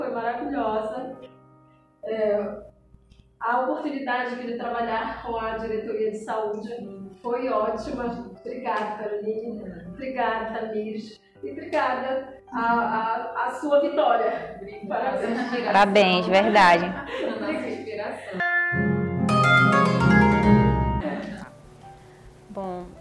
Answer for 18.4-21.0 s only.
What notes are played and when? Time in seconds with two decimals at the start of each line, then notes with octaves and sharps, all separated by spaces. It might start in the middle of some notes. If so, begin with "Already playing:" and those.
Already playing: F4
18.72 F#2 C#3 F3 G#3
19.15 C3 F3 G#3 C4
19.29 D#5
19.43 F5
19.57 C3 F3 G#3 D#5
19.72 C#5
19.85 C5
20.00 D#2 C#3 F3 G#3 A#4
20.10 G#4
20.21 A#4
20.32 D#4
20.43 C2 A#2 G#3 D#4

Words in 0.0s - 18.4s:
foi maravilhosa. É, a oportunidade de trabalhar com a diretoria de saúde foi ótima. Obrigada, Caroline. Obrigada, Tamires. E obrigada a, a, a sua vitória. Parabéns. Parabéns, verdade.